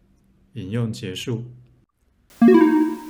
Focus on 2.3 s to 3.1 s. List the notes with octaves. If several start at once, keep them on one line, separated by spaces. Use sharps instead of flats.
A#3
F#4
E4
D#4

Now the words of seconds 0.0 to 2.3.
引用结束。